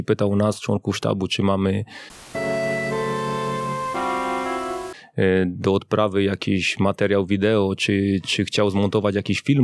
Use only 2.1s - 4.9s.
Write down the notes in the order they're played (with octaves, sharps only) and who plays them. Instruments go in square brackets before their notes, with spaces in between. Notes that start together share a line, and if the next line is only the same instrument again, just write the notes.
[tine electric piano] C#3 F#3 A3 [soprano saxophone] E5
[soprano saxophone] A4 [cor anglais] C5
[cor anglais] G3 [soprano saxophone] C4 [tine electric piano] F4 F#4 F5
[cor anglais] E4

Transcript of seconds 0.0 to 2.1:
pytał nas, członków sztabu, czy mamy